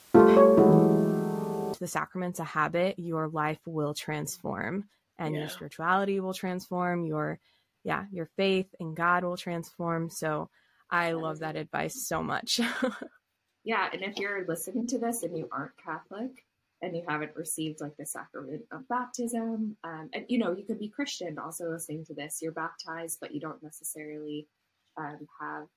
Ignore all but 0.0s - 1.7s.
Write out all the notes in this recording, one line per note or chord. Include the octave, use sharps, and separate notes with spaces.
G3 A3 F4
C#5
F#3 G#3 E4
E3 F#3